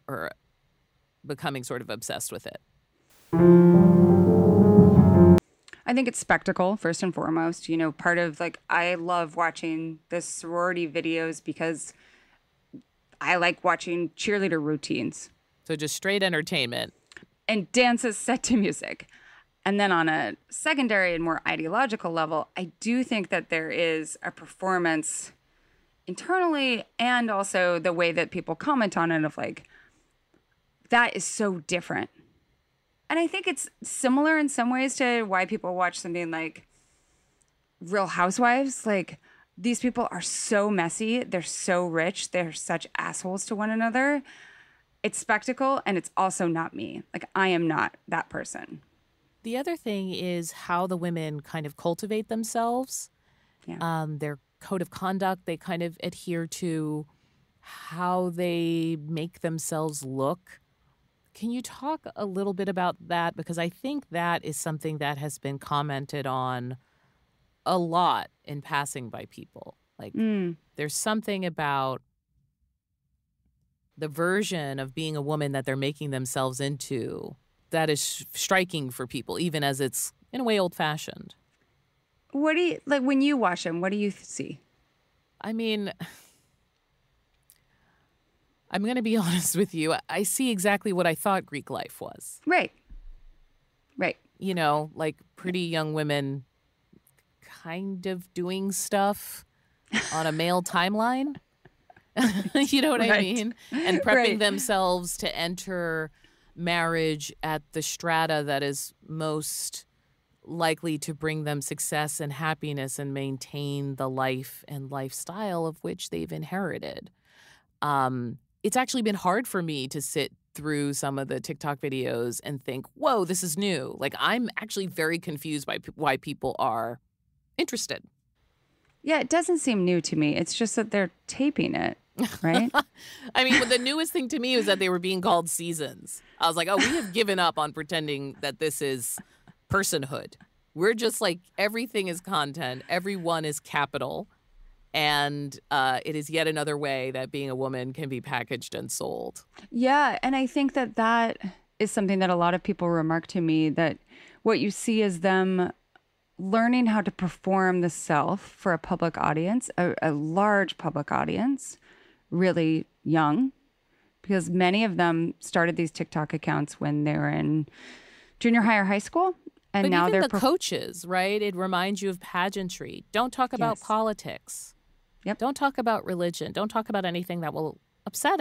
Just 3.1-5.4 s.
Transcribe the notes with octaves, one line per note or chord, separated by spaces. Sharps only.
E3
F3
G2 G3
F3
F#3
G2 G3
A2 A3
G#2 G#3
G3
G#2 G#3
F#2 F#3
F#2 F#3
F3